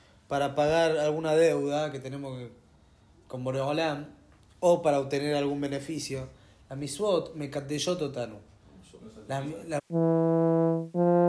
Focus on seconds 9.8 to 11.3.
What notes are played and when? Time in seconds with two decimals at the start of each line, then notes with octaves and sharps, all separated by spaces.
9.93 E3
10.95 F3